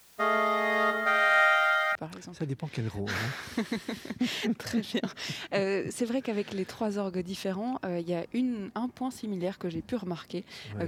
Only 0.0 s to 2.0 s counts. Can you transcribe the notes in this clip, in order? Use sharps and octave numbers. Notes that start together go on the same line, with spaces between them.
A3 G#4 D#5 F5
D#5 F5 G5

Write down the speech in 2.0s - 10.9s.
par exemple Ça dépend quel rose. Hein. très bien. c'est vrai qu'avec les trois orgues différents, il y a une, un point similaire que j'ai pu remarquer, euh,